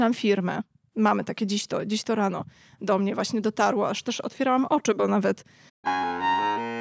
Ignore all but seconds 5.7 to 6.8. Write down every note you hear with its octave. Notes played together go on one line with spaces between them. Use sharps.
F#2 G#5
F2
F#2 A#5
G#2
A#2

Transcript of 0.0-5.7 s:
nam firmę. Mamy takie dziś to, dziś to rano do mnie właśnie dotarło, aż też otwierałam oczy, bo nawet